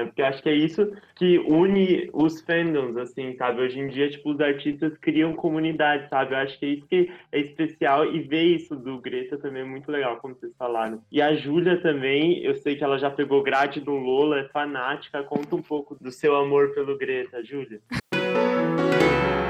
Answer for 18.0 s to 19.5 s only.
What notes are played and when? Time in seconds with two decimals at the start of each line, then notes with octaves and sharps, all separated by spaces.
18.12 F#3 B4
18.35 B3 A4 C#5
18.57 E3
18.78 C#4 F#4
18.92 B4
19.00 C#2 A4
19.21 C#3 F#3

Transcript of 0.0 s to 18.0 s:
Porque acho que é isso que une os fandoms, assim, sabe? Hoje em dia, tipo, os artistas criam comunidade, sabe? Eu acho que é isso que é especial e ver isso do Greta também é muito legal legal, como vocês falaram. E a Júlia também, eu sei que ela já pegou grade do Lola, é fanática. Conta um pouco do seu amor pelo Greta, Júlia.